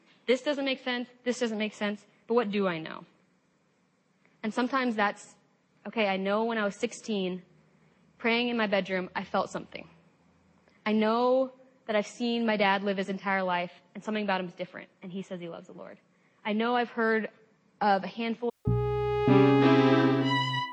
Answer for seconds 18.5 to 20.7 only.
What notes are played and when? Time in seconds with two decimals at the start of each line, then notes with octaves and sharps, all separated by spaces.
18.67 B1 G#4
19.27 C3 G3 C#4
19.60 C4 E4 G4
20.24 B5